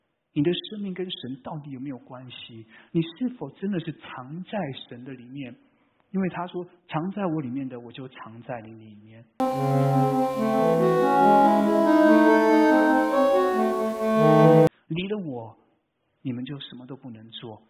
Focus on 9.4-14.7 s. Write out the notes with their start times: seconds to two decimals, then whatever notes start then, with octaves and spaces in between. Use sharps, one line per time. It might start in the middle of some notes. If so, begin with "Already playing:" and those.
Already playing: C4
9.53 C#3
9.74 C4
9.96 C4
10.16 C4
10.37 A3
10.58 E3
10.80 F#4
11.01 C#4
11.22 G#3
11.43 E4
11.64 E4
11.85 D#4
12.06 A3
12.27 A4
12.48 D#4
12.69 C4
12.91 C4
13.11 C#5
13.33 F#4
13.54 A3
13.75 A3
13.96 A3
14.17 D#3
14.38 E3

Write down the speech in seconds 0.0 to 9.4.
你的生命跟神到底有没有关系？你是否真的是藏在神的里面？因为他说：“藏在我里面的，我就藏在你里面；